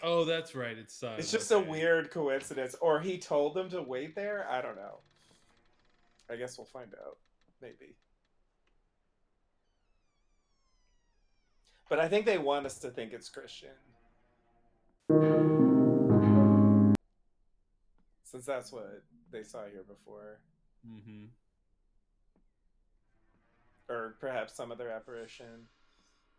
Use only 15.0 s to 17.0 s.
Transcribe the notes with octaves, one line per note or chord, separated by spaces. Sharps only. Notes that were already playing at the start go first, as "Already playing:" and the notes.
D#3
D#3
C3
C3
G#2
C#4